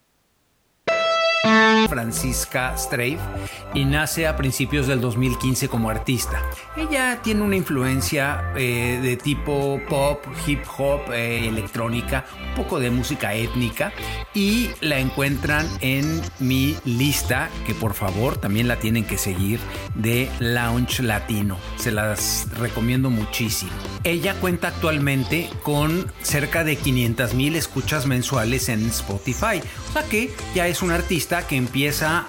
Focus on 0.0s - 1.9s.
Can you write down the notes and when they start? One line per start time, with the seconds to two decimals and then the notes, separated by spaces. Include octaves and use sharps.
0.88 E5
1.45 A3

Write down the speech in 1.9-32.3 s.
Francisca Strafe y nace a principios del 2015 como artista. Ella tiene una influencia eh, de tipo pop, hip hop, eh, electrónica, un poco de música étnica y la encuentran en mi lista, que por favor también la tienen que seguir, de Lounge Latino. Se las recomiendo muchísimo. Ella cuenta actualmente con cerca de 500 mil escuchas mensuales en Spotify, o sea que ya es un artista que empieza